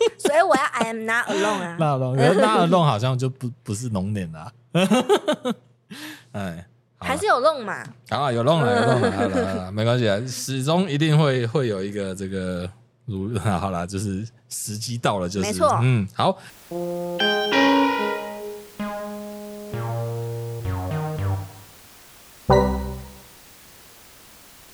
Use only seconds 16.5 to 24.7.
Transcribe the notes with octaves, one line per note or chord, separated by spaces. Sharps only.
F3
G#3 G5
C#4 A#4 B4
G#3
G#3
A#2
F#2
D#3
G2
C2 C3 G3 B4 A#5 B6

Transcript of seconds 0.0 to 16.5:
所以我要 I am not alone 啊，not alone，not alone 好像就不不是龙年了，哎，还是有龙嘛？啊，有龙了，有龙了，好了，没关系啊，始终一定会会有一个这个如，好了，就是时机到了，就是没错，嗯，好，